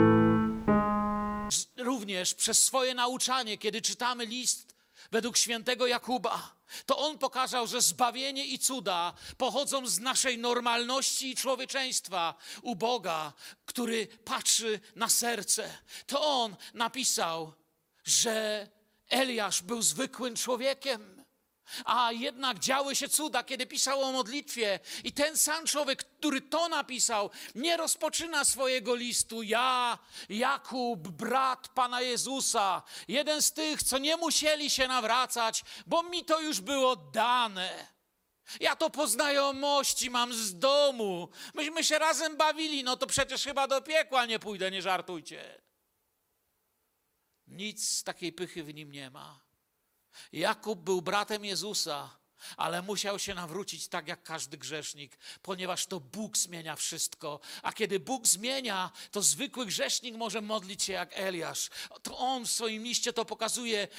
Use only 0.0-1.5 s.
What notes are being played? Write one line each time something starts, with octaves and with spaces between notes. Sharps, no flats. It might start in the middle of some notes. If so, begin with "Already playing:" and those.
Already playing: A2 E3 A3
G#3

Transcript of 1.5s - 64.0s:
również przez swoje nauczanie, kiedy czytamy list według świętego Jakuba, to on pokazał, że zbawienie i cuda pochodzą z naszej normalności i człowieczeństwa u Boga, który patrzy na serce. To on napisał, że Eliasz był zwykłym człowiekiem a jednak działy się cuda, kiedy pisał o modlitwie. I ten sam człowiek, który to napisał, nie rozpoczyna swojego listu. Ja, Jakub, brat Pana Jezusa, jeden z tych, co nie musieli się nawracać, bo mi to już było dane. Ja to po znajomości mam z domu. Myśmy się razem bawili, no to przecież chyba do piekła nie pójdę, nie żartujcie. Nic takiej pychy w nim nie ma. Jakub był bratem Jezusa, ale musiał się nawrócić tak jak każdy grzesznik, ponieważ to Bóg zmienia wszystko. A kiedy Bóg zmienia, to zwykły grzesznik może modlić się jak Eliasz. To on w swoim liście to pokazuje.